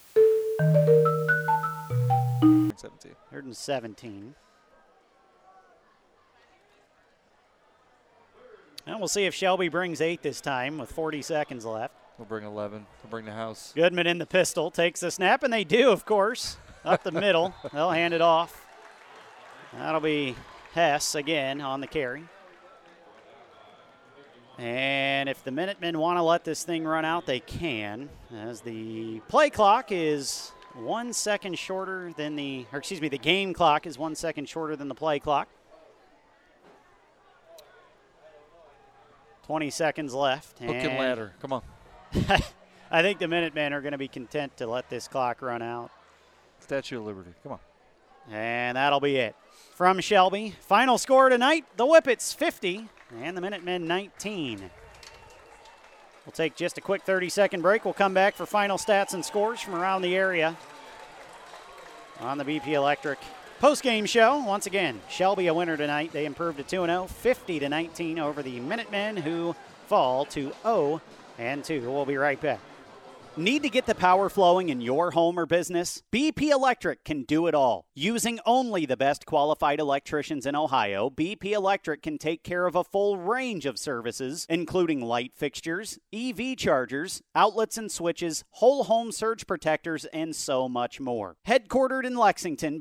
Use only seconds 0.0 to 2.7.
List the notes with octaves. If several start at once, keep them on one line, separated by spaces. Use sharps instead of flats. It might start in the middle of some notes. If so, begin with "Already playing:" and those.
A4
D#3
D5
A#4
E6
F#6
A5
E6
B2
G5
D#4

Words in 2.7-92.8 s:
and 17. Third and 17. And we'll see if Shelby brings eight this time with 40 seconds left. We'll bring 11. We'll bring the house. Goodman in the pistol takes the snap, and they do, of course, up the middle. They'll hand it off. That'll be Hess again on the carry. And if the Minutemen want to let this thing run out, they can, as the play clock is one second shorter than the, or excuse me, the game clock is one second shorter than the play clock. 20 seconds left. Hook and ladder. Come on. I think the Minutemen are going to be content to let this clock run out. Statue of Liberty. Come on. And that'll be it. From Shelby, final score tonight the Whippets 50 and the Minutemen 19. We'll take just a quick 30 second break. We'll come back for final stats and scores from around the area on the BP Electric post-game show. Once again, Shelby a winner tonight. They improved to 2 0, 50 to 19 over the Minutemen who fall to 0 and 2. We'll be right back. Need to get the power flowing in your home or business? BP Electric can do it all. Using only the best qualified electricians in Ohio, BP Electric can take care of a full range of services, including light fixtures, EV chargers, outlets and switches, whole home surge protectors, and so much more. Headquartered in Lexington,